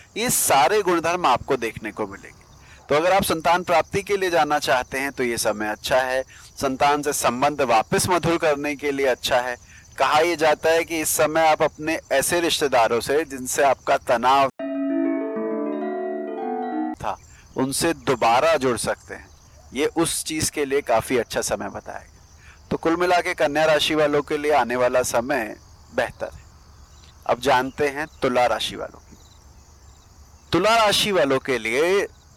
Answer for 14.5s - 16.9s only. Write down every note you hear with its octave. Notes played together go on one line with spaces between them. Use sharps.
C#4 E5
C#4
E4
G4
A4
A3
D4
F#4
E5
C4 F5
C4
F4
A4
G5
B3 F#5
B3 F5
D#4